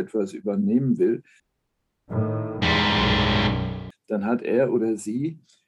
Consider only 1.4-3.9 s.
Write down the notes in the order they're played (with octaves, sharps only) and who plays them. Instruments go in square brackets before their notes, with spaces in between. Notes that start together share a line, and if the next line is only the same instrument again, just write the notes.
[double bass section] A2 D#3
[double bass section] E2 [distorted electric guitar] G#2 G3
[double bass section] B1 F#2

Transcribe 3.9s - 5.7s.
dann hat er oder sie